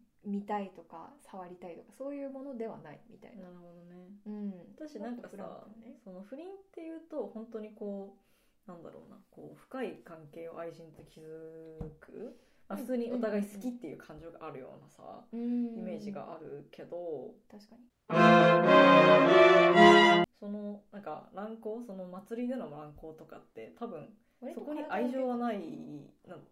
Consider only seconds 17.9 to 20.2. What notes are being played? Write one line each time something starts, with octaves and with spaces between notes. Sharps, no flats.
E3 A3 F4 C5
D#3 F#3 C#4 C5 D#5
F3 F#4 D5 E5
F3 G#3 F5 B5